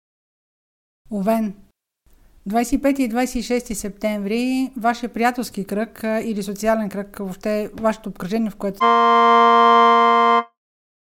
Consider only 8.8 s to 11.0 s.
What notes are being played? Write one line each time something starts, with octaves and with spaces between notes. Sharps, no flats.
A#3 C6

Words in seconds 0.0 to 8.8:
Овен. 25 и 26 септември вашия приятелски кръг или социален кръг, въобще вашето обкръжение, в което